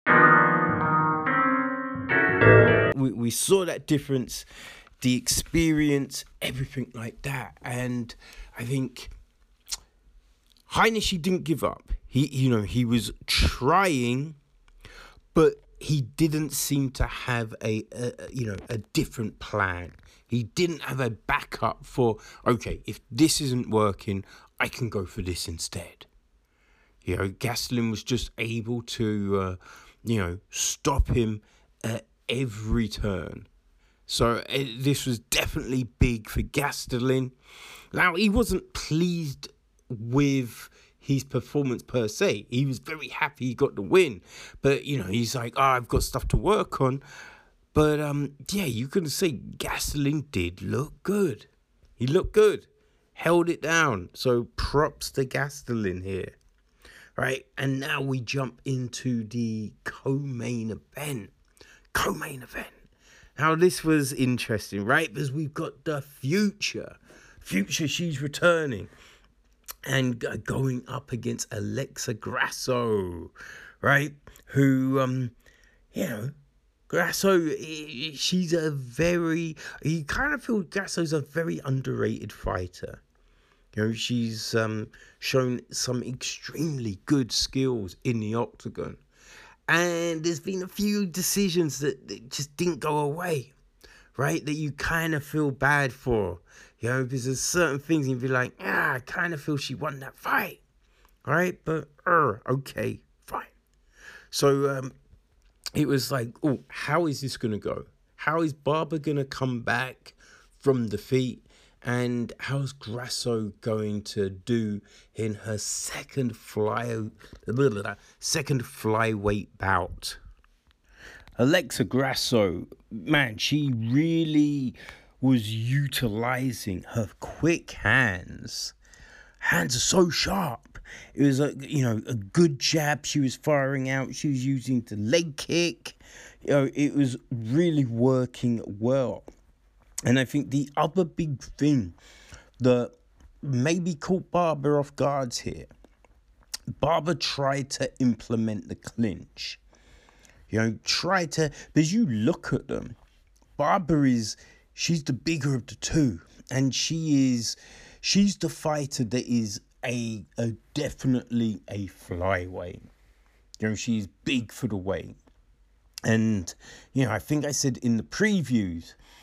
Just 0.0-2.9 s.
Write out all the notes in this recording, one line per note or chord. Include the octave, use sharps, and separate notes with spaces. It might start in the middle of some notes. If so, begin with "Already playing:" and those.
D#3 F3 A#3 B3 D4 D#4
D#3
C4 C#4
C#4 E4 F#4 A4 A#4
A1 A#3 E5 A5
D#4 D5 E5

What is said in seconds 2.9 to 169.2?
We, we saw that difference, the experience, everything like that. And I think Heinisch, he didn't give up. He, you know, he was trying, but he didn't seem to have a, a, you know a different plan. He didn't have a backup for okay, if this isn't working, I can go for this instead. You know, Gastelum was just able to uh, you know stop him at every turn. So uh, this was definitely big for Gastelum. Now he wasn't pleased with his performance per se. He was very happy he got the win, but you know he's like, oh, I've got stuff to work on. But um, yeah, you can say Gastelum did look good. He looked good, held it down. So props to Gastelum here, right? And now we jump into the co-main event. Co-main event. Now this was interesting, right? Because we've got the future. Future, she's returning and going up against Alexa Grasso, right? Who, um, you know, Grasso, she's a very, you kind of feel Grasso's a very underrated fighter. You know, she's um, shown some extremely good skills in the octagon. And there's been a few decisions that, that just didn't go away, right? That you kind of feel bad for. You know, because there's certain things you'd be like, ah, I kind of feel she won that fight. Right? But, er, okay, fine. So um, it was like, oh, how is this going to go? How is Barber going to come back from defeat? And how's Grasso going to do in her second fly, second flyweight bout? Alexa Grasso, man, she really was utilizing her quick hands. Hands are so sharp. It was a you know a good jab she was firing out. She was using the leg kick. You know, it was really working well. And I think the other big thing that maybe caught Barber off guards here, Barber tried to implement the clinch. You know, try to because you look at them, Barber is she's the bigger of the two, and she is she's the fighter that is a, a definitely a flyweight. You know, she's big for the weight. And, you know, I think I said in the previews